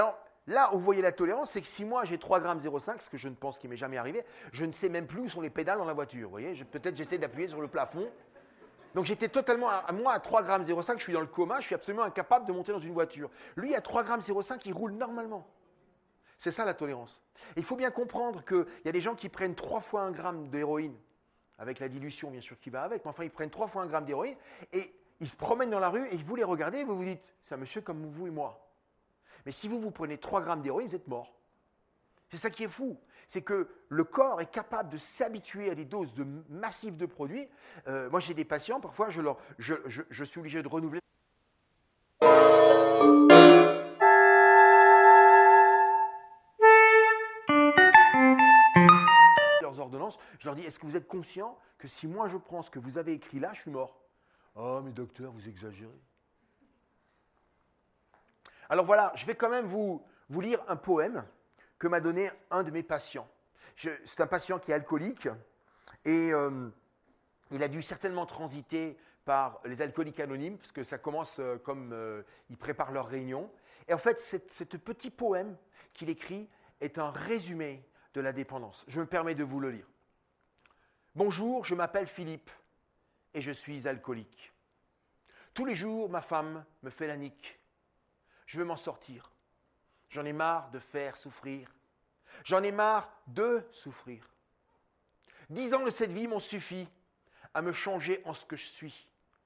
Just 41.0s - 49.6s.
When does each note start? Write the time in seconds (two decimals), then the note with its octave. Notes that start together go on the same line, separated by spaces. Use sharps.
42.22 A2 C#3 A#4 D#5 B5
42.70 C#5
43.01 D4 G#4
43.30 E3 F#3 F4 G#4 B4 D5
44.01 G4 E5 F5 G#5 A5
46.60 A4
47.49 D4
47.78 F#4
47.94 A5
48.14 C4
48.39 A5
48.76 F3
48.89 D#6
49.08 A#5
49.37 D5